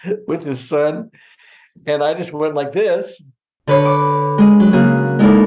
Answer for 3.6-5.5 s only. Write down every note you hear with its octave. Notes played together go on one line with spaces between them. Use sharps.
D3 B4 C#5
D6
G#3 G#4
F#3
C#3 A#3 F#4 G#4
G#3 D#4 E4 A4 A#4 D5